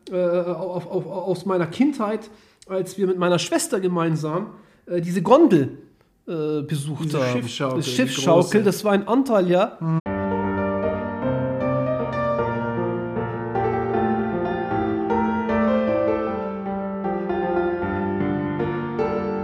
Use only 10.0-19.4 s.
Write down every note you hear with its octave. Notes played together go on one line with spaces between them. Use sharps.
G2 D5
A#4
G2
D5
A#3 D#5
C3 C5
C3 D5
D#5
A#3
D5
A#2 A#4
F3
A#2 A4
A#2 G4
A4
G4
A3 F4
G4
F3
F4
A2 G4
A3 A#4
A3 D5
C5
A2 D5
A4
G3
G3
F3 G4
F4
F3
F4
G2
D3
A#3 F4
G3 A4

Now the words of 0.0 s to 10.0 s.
äh, auf, auf, aus meiner Kindheit, als wir mit meiner Schwester gemeinsam äh, diese Gondel äh, besucht Diese haben. Schiffsschaukel, Das große. das war ein Anteil, ja.